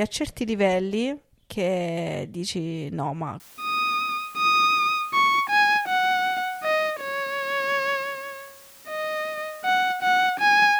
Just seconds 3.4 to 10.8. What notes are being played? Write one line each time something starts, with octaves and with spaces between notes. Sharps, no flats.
D#6
D#6
C#6
G#5
F#5
D#5
C#5
D#5
F#5
F#5
G#5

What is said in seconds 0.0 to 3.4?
a certi livelli che dici no, ma